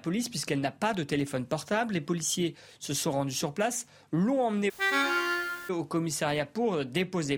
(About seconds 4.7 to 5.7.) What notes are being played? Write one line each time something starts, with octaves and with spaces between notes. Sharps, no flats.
G4
C#4
F4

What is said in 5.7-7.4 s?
au commissariat pour déposer